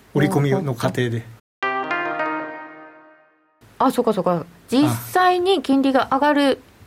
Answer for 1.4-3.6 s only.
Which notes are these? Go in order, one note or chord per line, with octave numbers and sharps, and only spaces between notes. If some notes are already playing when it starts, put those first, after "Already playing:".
C3 G4
D#3
F4
D#3
D#4
D#3